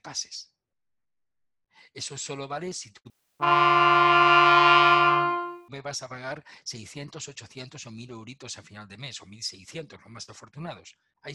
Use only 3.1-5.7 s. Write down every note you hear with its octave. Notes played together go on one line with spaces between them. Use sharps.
D3 F4